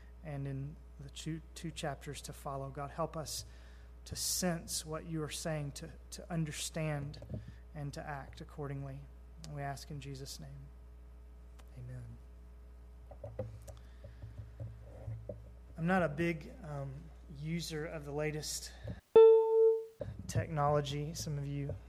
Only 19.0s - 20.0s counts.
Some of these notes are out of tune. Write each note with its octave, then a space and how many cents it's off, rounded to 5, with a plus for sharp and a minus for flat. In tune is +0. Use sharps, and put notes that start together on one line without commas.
A4 +30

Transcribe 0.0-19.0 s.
and in the two, two chapters to follow. God, help us to sense what you are saying, to, to understand, and to act accordingly. we ask in Jesus' name. Amen. I'm not a big um, user of the latest